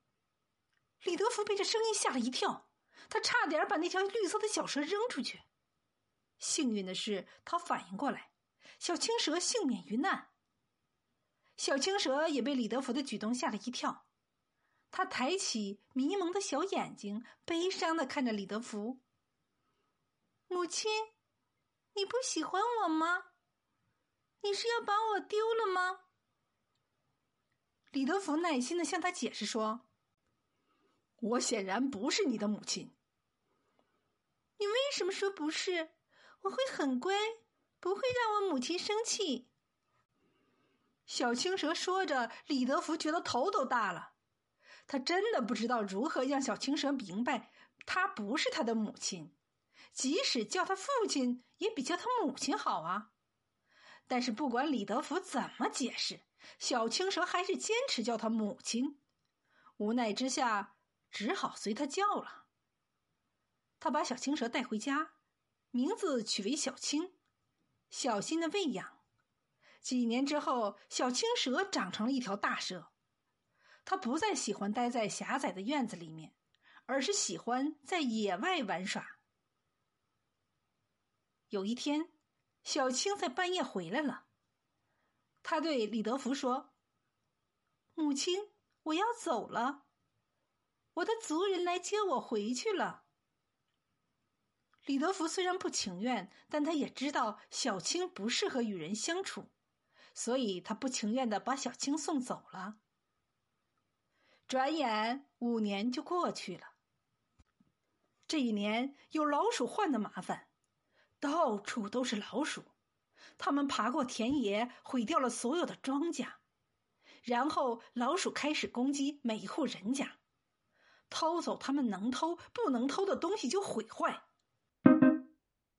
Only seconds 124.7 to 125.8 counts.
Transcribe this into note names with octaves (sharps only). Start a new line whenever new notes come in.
C4 D#4
C4 D#4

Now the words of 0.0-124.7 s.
李德福被这声音吓了一跳，他差点把那条绿色的小蛇扔出去。幸运的是，他反应过来，小青蛇幸免于难。小青蛇也被李德福的举动吓了一跳，他抬起迷蒙的小眼睛，悲伤的看着李德福。母亲，你不喜欢我吗？你是要把我丢了吗？李德福耐心的向他解释说：“我显然不是你的母亲。你为什么说不是？我会很乖，不会让我母亲生气。”小青蛇说着，李德福觉得头都大了。他真的不知道如何让小青蛇明白，他不是他的母亲，即使叫他父亲，也比叫他母亲好啊。但是不管李德福怎么解释，小青蛇还是坚持叫他母亲。无奈之下，只好随他叫了。他把小青蛇带回家，名字取为小青，小心的喂养。几年之后，小青蛇长成了一条大蛇。它不再喜欢待在狭窄的院子里面，而是喜欢在野外玩耍。有一天，小青在半夜回来了。他对李德福说：“母亲，我要走了，我的族人来接我回去了。”李德福虽然不情愿，但他也知道小青不适合与人相处。所以他不情愿的把小青送走了。转眼五年就过去了。这一年有老鼠患的麻烦，到处都是老鼠，它们爬过田野，毁掉了所有的庄稼，然后老鼠开始攻击每一户人家，偷走他们能偷不能偷的东西就毁坏，